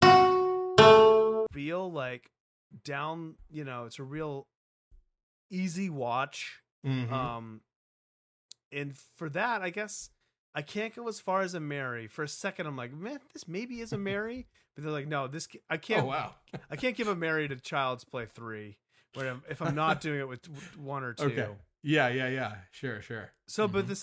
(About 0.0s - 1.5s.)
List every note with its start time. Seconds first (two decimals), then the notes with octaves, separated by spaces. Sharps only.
0.02 F#4
0.78 A3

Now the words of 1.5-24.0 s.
real like down, you know, it's a real easy watch. Mhm. Um and for that, I guess I can't go as far as a Mary. For a second, I'm like, man, this maybe is a Mary, but they're like, no, this I can't. oh wow. I can't give a Mary to Child's Play three, where I'm, if I'm not doing it with with one or two. Okay. Yeah. Yeah. Yeah. Sure. Sure. So, but this